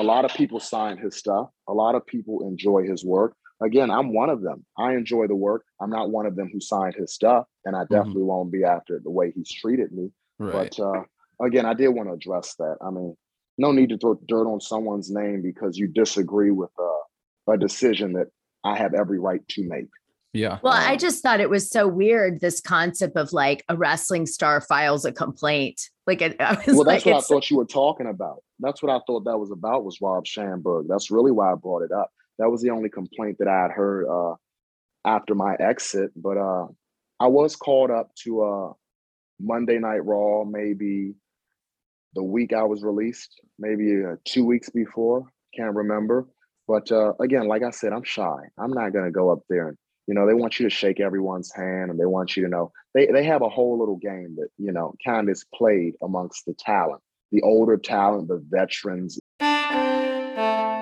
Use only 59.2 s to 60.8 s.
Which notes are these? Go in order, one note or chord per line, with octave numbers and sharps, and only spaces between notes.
D4
C4
A3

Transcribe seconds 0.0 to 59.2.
lot of people sign his stuff. A lot of people enjoy his work. Again, I'm one of them. I enjoy the work. I'm not one of them who signed his stuff, and I definitely won't be after the way he's treated me. Right. But uh, again, I did want to address that. I mean, no need to throw dirt on someone's name because you disagree with uh, a decision that I have every right to make. yeah. Well, I Um, just thought it was so weird this concept of like a wrestling star files a complaint. Like it, I was Well, like, that's what I thought you were talking about. That's what I thought that was about was Rob Schamberger. That's really why I brought it up. That was the only complaint that I had heard uh, after my exit. But uh, I was called up to uh, Monday Night Raw, maybe the week I was released, maybe uh, two weeks before. Can't remember. But uh, again, like I said, I'm shy. I'm not going to go up there and you know they want you to shake everyone's hand and they want you to know they they have a whole little game that you know kind of is played amongst the talent the older talent the veterans